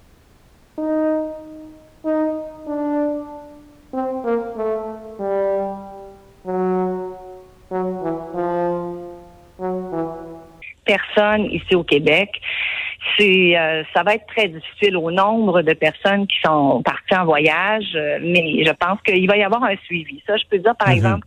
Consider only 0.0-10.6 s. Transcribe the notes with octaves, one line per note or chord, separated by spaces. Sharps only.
D#4
D#4
D4
C4
A#3
A3
G3
F#3
F#3
E3
F3
F#3
E3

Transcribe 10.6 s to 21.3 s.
personne ici au Québec c'est euh, ça va être très difficile au nombre de personnes qui sont parties en voyage, euh, mais je pense qu'il va y avoir un suivi. Ça, je peux dire par mhm. exemple